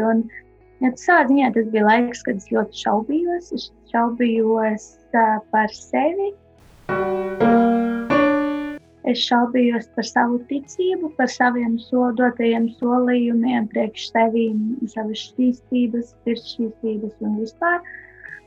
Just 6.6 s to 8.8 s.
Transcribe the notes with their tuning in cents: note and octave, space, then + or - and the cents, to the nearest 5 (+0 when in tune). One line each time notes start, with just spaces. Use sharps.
G3 -10 F#4 +15
G3 +0 A#3 +0
D4 +0 C#5 +10